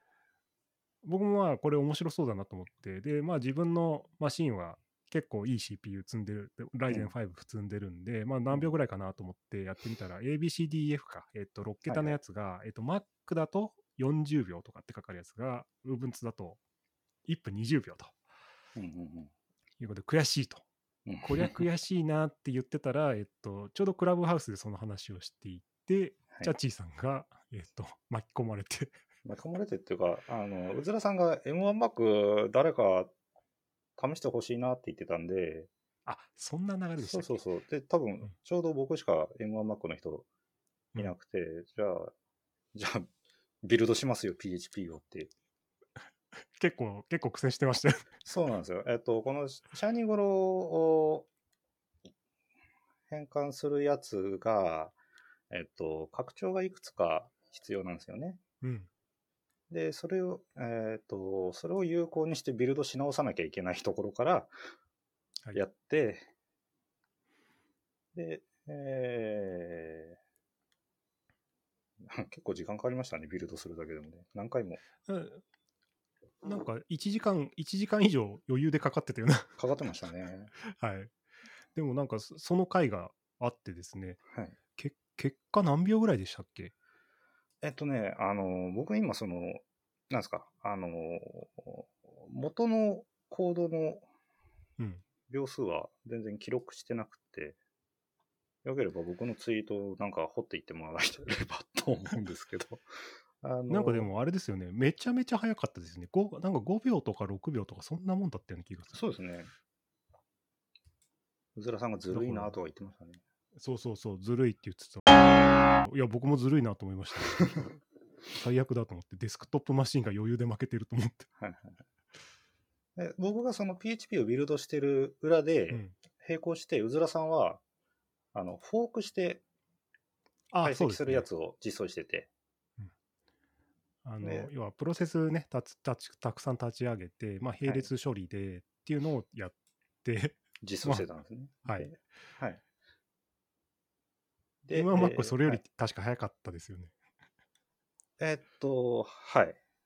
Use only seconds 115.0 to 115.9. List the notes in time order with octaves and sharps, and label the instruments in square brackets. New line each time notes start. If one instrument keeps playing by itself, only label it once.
[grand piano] C2 C#4 G#5 G7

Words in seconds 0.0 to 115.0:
僕もまあこれ面白そうだなと思って、で、まあ自分のマシンは 結構いい CPU 積んでる、で Ryzen 5積んでるんで、まあ何秒ぐらいかなと思ってやってみたら、ABCDEF か、えっと、6桁のやつが、えっと、Mac だと40秒とかってかかるやつが、Ubuntu だと 1分20秒と うんうん。いうことで、悔しいと。うん。こりゃ悔しいなって言ってたら、えっと、ちょうどクラブハウスでその話をしていて、はいチャッチーさんが、えっと、巻き込まれて、巻き込まれてっていうか、あの、うずらさんが M1 マック誰か 試してほしいなって言ってたんで、あ、そんな流れでしたそうそうそう。で、多うん分、ちょうど僕しか M1 マックの人 いなくて、じゃあ、じゃあ、ビルドしますよ、PHP をって。結構、結構苦戦してましたよ。そうなんですよ。えっと、このシャーニゴロを変換するやつが、えっと、拡張がいくつか必要なんですよね。うん。で、それを、えっと、それを有効にしてビルドし直さなきゃいけないところからはいやって、で、えー、 結構時間かかりましたね、ビルドするだけでもね。何回もうん なんか、1時間、1時間以上余裕でかかってたような。かかってましたね。はい。でもなんかそその回があってですね、はい。け結果何秒ぐらいでしたっけ？えっとね、あの、僕今その、なんですか、あの、元のコードのうん。秒数は全然記録してなくて、よければ僕のツイートをなんか掘っていってもらえればと思うんですけど。あのなんかで、もあれですよね、めちゃめちゃ早かったですね。5なんか5秒とか6秒とかそんなもんだったような気がする。そうですね。うずらさんがずるいなとは言ってましたね。そうそうそう、ずるいって言ってた。